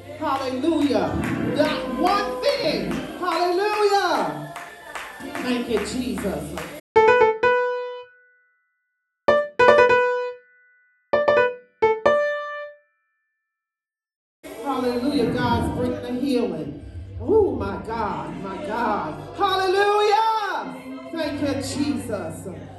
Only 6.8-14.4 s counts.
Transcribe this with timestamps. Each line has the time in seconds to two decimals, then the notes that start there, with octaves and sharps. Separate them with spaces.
6.96 A4
7.08 B4
7.21 A4
7.43 B4
9.28 D5
9.59 B4
9.68 D5
9.78 B4
9.89 B4
11.13 D5
11.28 D5
11.37 B4
11.82 A4
12.06 D5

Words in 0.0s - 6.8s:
Hallelujah. Not one thing. Hallelujah. Thank you, Jesus.